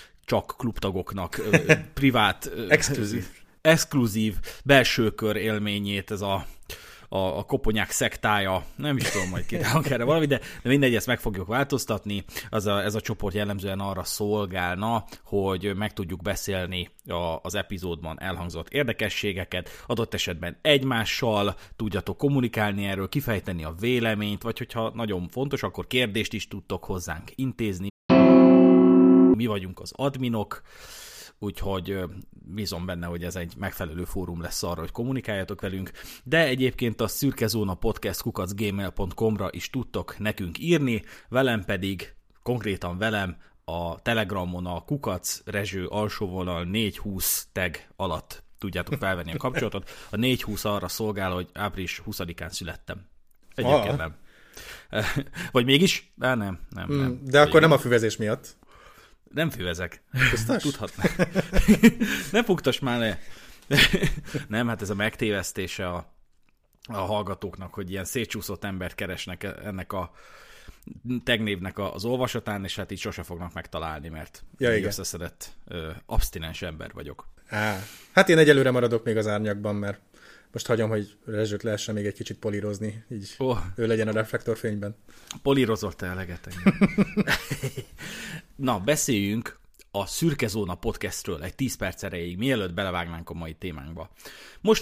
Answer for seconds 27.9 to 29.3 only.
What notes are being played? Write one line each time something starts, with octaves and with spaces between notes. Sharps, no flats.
F#3 C4 C#4 E4